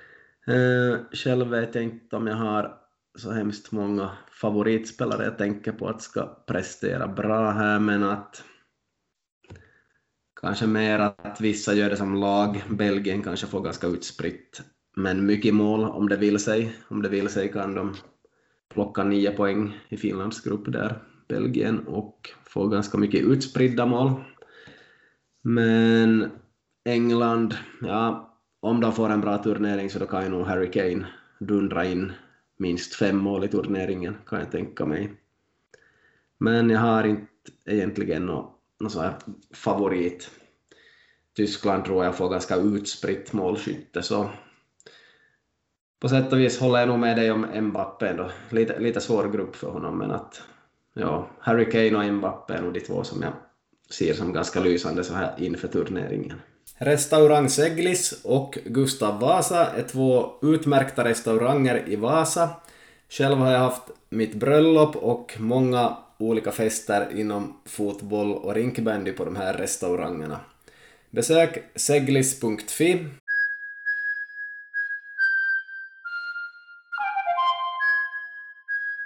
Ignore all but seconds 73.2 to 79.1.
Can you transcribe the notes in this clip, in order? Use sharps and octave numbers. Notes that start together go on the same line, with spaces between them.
G#6
G#6
G#6
G6
F6
F6
G#5
G5
G5
F5
C6
G#6
G#6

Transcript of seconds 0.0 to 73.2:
Eh, själv vet jag inte om jag har så hemskt många favoritspelare jag tänker på att ska prestera bra här, men att kanske mer att vissa gör det som lag. Belgien kanske får ganska utspritt, men mycket mål om det vill sig. Om det vill sig kan de plocka nio poäng i Finlands grupp där, Belgien, och få ganska mycket utspridda mål. Men England, ja, om de får en bra turnering så då kan ju nog Harry Kane dundra in minst fem mål i turneringen, kan jag tänka mig. Men jag har inte egentligen någon, någon sån här favorit. Tyskland tror jag får ganska utspritt målskytte, så på sätt och vis håller jag nog med dig om Mbappé då. Lite, lite svår grupp för honom, men att ja, Harry Kane och Mbappé är nog de två som jag ser som ganska lysande så här inför turneringen. Restaurang Seglis och Gustav Vasa är två utmärkta restauranger i Vasa. Själv har jag haft mitt bröllop och många olika fester inom fotboll och rinkbandy på de här restaurangerna. Besök seglis.fi.